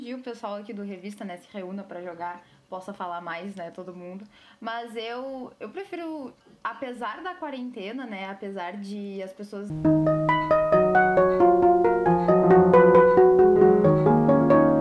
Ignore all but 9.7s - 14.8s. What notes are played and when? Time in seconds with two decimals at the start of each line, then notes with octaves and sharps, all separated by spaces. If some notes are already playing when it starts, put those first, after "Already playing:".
Already playing: D#3
9.84 D#3 D#4
10.07 D#5
10.29 B5
10.51 D#5
10.72 F#3 D#5
10.95 F#5
11.17 F#3 C#5
11.40 F4
11.62 F4
11.85 A#4
12.06 F3 G#5
12.28 F#3 D#5
12.43 F3
12.51 F#4
12.56 F#3
12.74 B4
12.95 B4
13.17 F#4
13.39 G#3 F#4
13.56 G#3
13.61 F#3 F#4
13.84 D#3 C#5
14.06 A#3 G#4
14.28 C#4 C#5
14.40 F4
14.50 D#4 C#5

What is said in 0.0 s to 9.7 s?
dia o pessoal aqui do revista, né, se reúna para jogar, possa falar mais, né, todo mundo. Mas eu eu prefiro apesar da quarentena, né, apesar de as pessoas